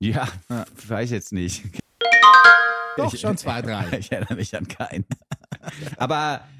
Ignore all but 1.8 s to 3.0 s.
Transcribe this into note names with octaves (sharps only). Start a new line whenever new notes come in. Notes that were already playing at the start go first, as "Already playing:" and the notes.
A#4 F5
A#6 D7
C6 D#6
D#6 G6
A#4 F5 F6 G#6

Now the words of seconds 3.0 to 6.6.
Doch, Ich- schon zwei, drei. Ich erinnere mich an keinen. Aber